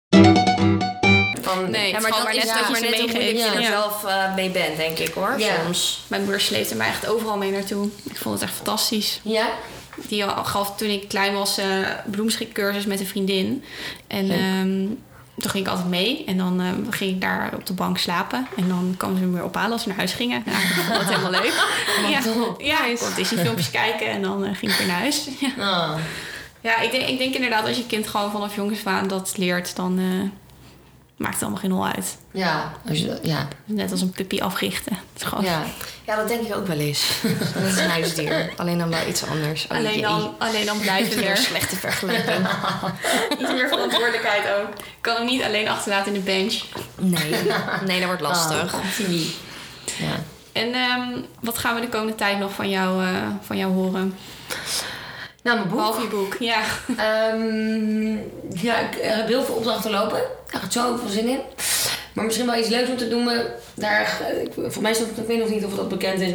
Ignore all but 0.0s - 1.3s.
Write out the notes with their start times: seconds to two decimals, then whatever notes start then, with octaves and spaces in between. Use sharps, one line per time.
0.13 G2 E3 G3 E5
0.24 F#5
0.36 F#5
0.47 F#5
0.58 G2 E3 G3
0.81 F#5
1.03 G2 E3 G3 G5